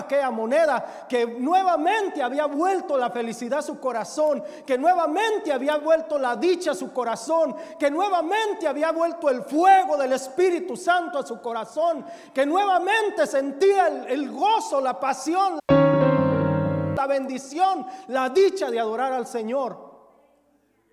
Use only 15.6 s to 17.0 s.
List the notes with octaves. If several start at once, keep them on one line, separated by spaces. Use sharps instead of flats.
D#3 C#4 C#5
D#3
C4 C5
G2
A#4
D#3
G2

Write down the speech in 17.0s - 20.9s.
la bendición, la dicha de adorar al Señor.